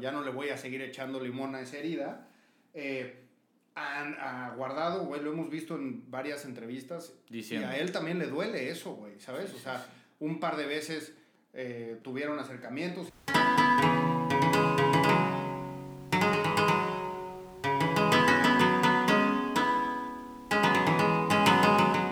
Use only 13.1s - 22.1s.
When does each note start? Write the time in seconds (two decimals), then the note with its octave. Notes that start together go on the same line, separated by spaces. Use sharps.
13.28 C#4
13.34 B3 E4
13.57 B3 E4
13.78 C#3 E3
14.30 C#3
14.42 E3
14.53 G#3
14.78 C#3
14.93 E3
15.03 G#3
15.09 F#3
16.12 F#3
16.21 G#3
16.33 G#3
16.44 E3
16.57 G#3
16.68 F#3
17.64 C#3
17.80 E3
17.96 G#3
18.12 B3 E4
18.28 C#4 F#4
18.44 B3 E4
18.59 F#3 B3
18.83 F#3 B3
19.08 G#3 C#4
19.56 B3 E4
20.51 G#3 C#4
20.63 F#3 B3
20.75 F#3
20.87 E3
20.99 G#3
21.30 G#3 C#4
21.46 F#3 B3
21.63 G#3
21.78 F#3
21.94 F#3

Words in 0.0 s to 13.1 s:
ya no le voy a seguir echando limón a esa herida. Eh, a, a Guardado, güey, lo hemos visto en varias entrevistas. Diciendo. Y a él también le duele eso, güey, ¿sabes? O sea, un par de veces eh, tuvieron acercamientos